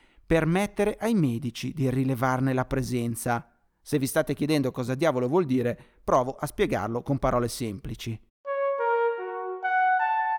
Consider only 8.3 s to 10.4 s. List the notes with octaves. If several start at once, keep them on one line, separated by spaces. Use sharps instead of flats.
C#5
A#4
F#4
F#5
A5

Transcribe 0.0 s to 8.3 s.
permettere ai medici di rilevarne la presenza. Se vi state chiedendo cosa diavolo vuol dire, provo a spiegarlo con parole semplici.